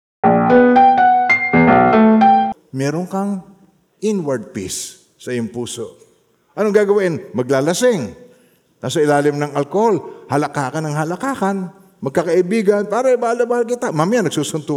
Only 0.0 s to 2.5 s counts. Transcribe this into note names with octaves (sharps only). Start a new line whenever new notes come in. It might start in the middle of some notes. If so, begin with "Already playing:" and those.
A#1
B3
G5
F#5
C7
E2
B1
A3
G5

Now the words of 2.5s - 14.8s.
meron kang inward peace sa iyong puso. Anong gagawin? Maglalasing. Nasa ilalim ng alcohol, halakakan ng halakakan, magkakaibigan, pare, bahal-bahal kita. Mamaya, nagsusunto